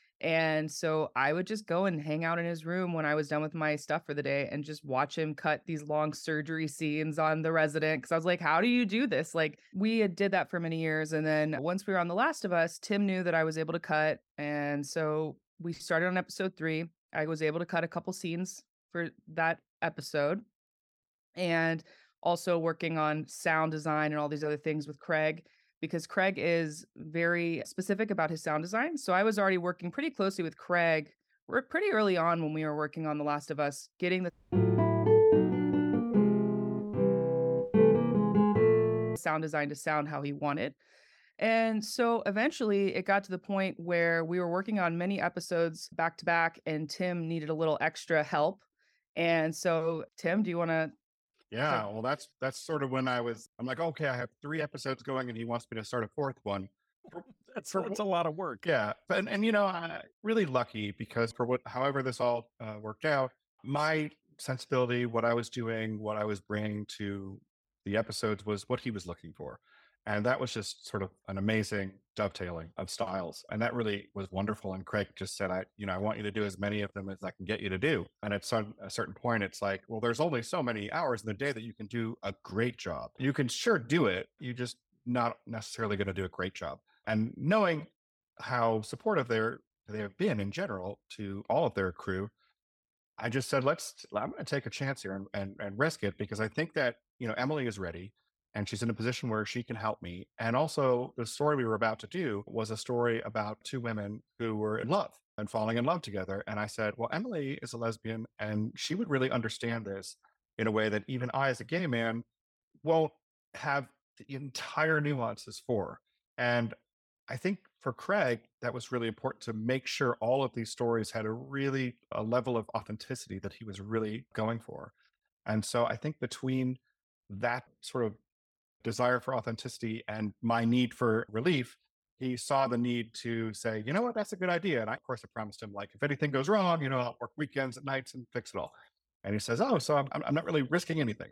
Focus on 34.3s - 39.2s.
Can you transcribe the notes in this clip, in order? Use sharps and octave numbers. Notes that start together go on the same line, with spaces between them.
A2 F#3 F4
E4
A4
A#2 F#3 D#4
D4
D4
A#3
C3 F3 G#3
C3 E3 G3
C3 E3 G3 A3
A#3
G#3
G#3
A#2 F3 A3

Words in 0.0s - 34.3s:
and so I would just go and hang out in his room when I was done with my stuff for the day and just watch him cut these long surgery scenes on the resident. Cause I was like, how do you do this? Like, we did that for many years. And then once we were on The Last of Us, Tim knew that I was able to cut. And so we started on episode three. I was able to cut a couple scenes for that episode. And also working on sound design and all these other things with Craig because Craig is very specific about his sound design. So I was already working pretty closely with Craig. We're pretty early on when we were working on The Last of Us, getting the